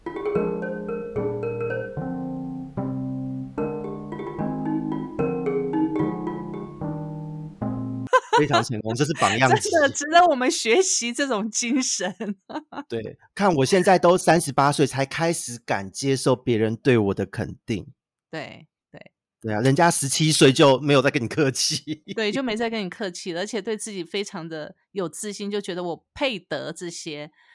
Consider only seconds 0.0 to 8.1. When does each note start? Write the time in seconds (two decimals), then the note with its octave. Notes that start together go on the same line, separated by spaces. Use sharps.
0.06 F4
0.16 G4
0.26 G#4
0.35 F3 G#3 D4 A#4
0.62 C5
0.89 A#4
1.15 A#2 G3 A#3 D4 G#4
1.43 A#4
1.61 A#4
1.70 C5
1.97 D3 F3 C4
2.77 C3 G3 C4
3.58 D3 G#3 D4 A#4
3.84 G4
4.12 F4
4.19 G4
4.27 F4
4.38 D#3 G#3 C4 D4
4.65 D#4
4.92 F4
5.19 D3 F3 C4 A#4
5.46 G#4
5.73 D#4
5.96 G4
5.99 D3 F3 G#3 F4
6.27 F4
6.54 G4
6.81 D#3 G3 D4
7.61 A#2 G#3 C4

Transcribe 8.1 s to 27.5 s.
非常成功，这是榜样，真的值得我们学习这种精神。对，看我现在都三十八岁，才开始敢接受别人对我的肯定。对对对啊，人家十七岁就没有再跟你客气， 对，就没再跟你客气了，而且对自己非常的有自信，就觉得我配得这些。